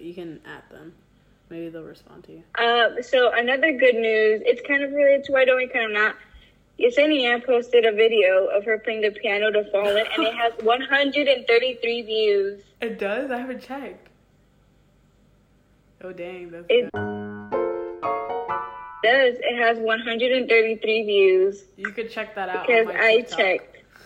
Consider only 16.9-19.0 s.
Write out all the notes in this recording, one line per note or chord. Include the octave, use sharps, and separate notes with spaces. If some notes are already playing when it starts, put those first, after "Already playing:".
G#2 F#6
F4 A4 A#4 C5
A4 C#5 F5 A#5 C#6 D#6
A#4 F#5
A5 B5 D6 E6 F#6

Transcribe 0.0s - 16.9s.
You can add them. Maybe they'll respond to you. Uh, so another good news. It's kind of related to why don't we kind of not. Yesenia posted a video of her playing the piano to Fallen, and it has 133 views. It does. I haven't checked. Oh dang, that's It good.